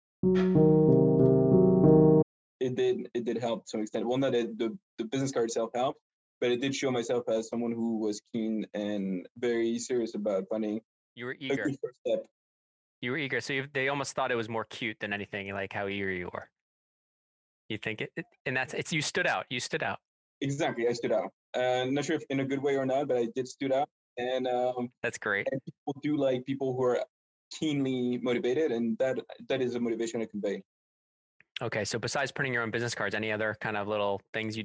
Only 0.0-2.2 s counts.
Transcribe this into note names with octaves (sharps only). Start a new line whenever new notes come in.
F#3
D#3
C3
C3
F#3
D#3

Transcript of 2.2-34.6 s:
it did it did help to some extent. Well, not the the business card itself helped, but it did show myself as someone who was keen and very serious about finding. You were eager. You were eager, so you, they almost thought it was more cute than anything, like how eager you were. You think it, it and that's it's you stood out. You stood out. Exactly, I stood out. Uh, not sure if in a good way or not, but I did stood out. And um, that's great. And people do like people who are keenly motivated, and that that is a motivation I convey. Okay, so besides printing your own business cards, any other kind of little things you